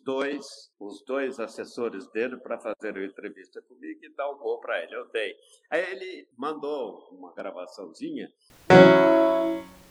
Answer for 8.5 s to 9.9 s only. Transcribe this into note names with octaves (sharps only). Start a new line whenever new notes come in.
F#3 C#4 E4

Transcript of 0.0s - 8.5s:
dois, os dois assessores dele para fazer uma entrevista comigo e dar o um gol para ele. Eu dei. Aí ele mandou uma gravaçãozinha